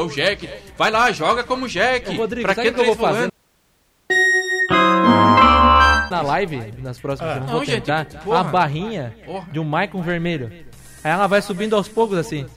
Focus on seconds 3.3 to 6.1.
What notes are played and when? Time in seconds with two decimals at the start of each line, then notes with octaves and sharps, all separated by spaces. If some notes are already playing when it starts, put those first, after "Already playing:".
4.10 F#4 A#6
4.71 F#3 E4 C5 D#6
5.04 G#2 A#3 B3 C6
5.37 D2 C5 D5 E6
5.80 G6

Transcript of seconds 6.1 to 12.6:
na live nas próximas semanas? Não, Vou gente, tentar porra. a barrinha Porra. de um Maicon vermelho. Aí ela vai subindo aos poucos assim.